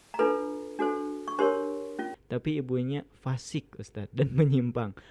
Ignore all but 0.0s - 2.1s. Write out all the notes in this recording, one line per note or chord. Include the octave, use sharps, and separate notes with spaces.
A#5
D4 F4 A4 B4 B5
D4 F#4 A4 C5
C#6
D4 G4 A#4 C5 C#5 C6
C#4 F4